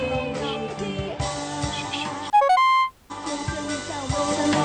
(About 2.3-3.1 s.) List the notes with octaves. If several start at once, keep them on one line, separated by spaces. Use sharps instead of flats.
G#5
C#5
F#5
C6